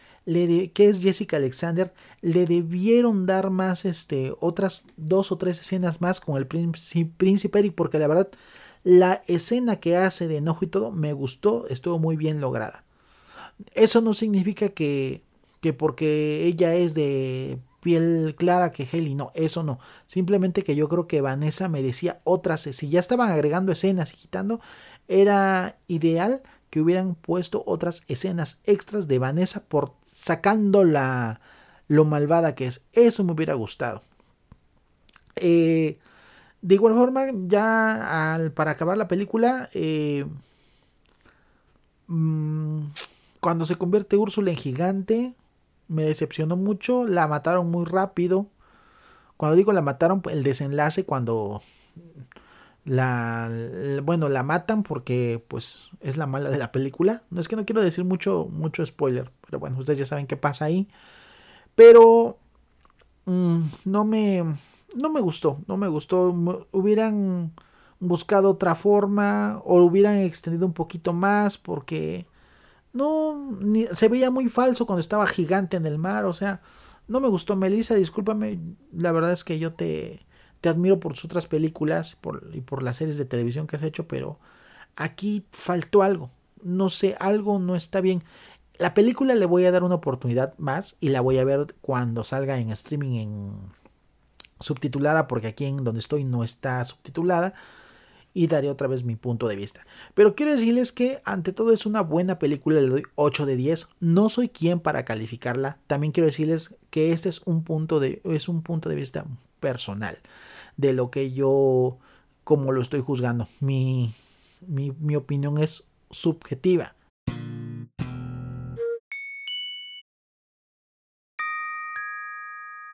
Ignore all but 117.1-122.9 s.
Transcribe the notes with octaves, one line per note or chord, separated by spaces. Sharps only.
A#2 D3 F3
E1 D2 B2
A#4
C#7
F#7
D#6 A#6 D7
G#6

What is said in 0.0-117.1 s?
le que es Jessica Alexander, le debieron dar más, este, otras dos o tres escenas más con el príncipe Eric, porque la verdad, la escena que hace de enojo y todo me gustó, estuvo muy bien lograda. Eso no significa que, que porque ella es de piel clara que Haley, no, eso no. Simplemente que yo creo que Vanessa merecía otras, si ya estaban agregando escenas y quitando, era ideal que hubieran puesto otras escenas extras de Vanessa por sacando la lo malvada que es. Eso me hubiera gustado. Eh, de igual forma, ya al, para acabar la película, eh, mm, cuando se convierte Úrsula en gigante, me decepcionó mucho. La mataron muy rápido. Cuando digo la mataron, el desenlace cuando la, bueno, la matan porque pues es la mala de la película. No es que no quiero decir mucho mucho spoiler, pero bueno, ustedes ya saben qué pasa ahí. Pero mm, no me no me gustó, no me gustó. Hubieran buscado otra forma o hubieran extendido un poquito más porque no se veía muy falso cuando estaba gigante en el mar, o sea, no me gustó Melissa, discúlpame, la verdad es que yo te te admiro por sus otras películas y por las series de televisión que has hecho, pero aquí faltó algo. No sé, algo no está bien. La película le voy a dar una oportunidad más y la voy a ver cuando salga en streaming en subtitulada, porque aquí en donde estoy no está subtitulada. Y daré otra vez mi punto de vista. Pero quiero decirles que ante todo es una buena película, le doy 8 de 10. No soy quien para calificarla. También quiero decirles que este es un punto de, es un punto de vista personal de lo que yo, como lo estoy juzgando. Mi, mi, opinión es subjetiva,